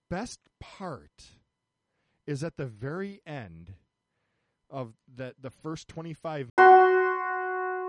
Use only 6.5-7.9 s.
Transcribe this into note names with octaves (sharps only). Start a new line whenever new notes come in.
F#4 C6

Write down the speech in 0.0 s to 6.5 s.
best part is at the very end of the the first 25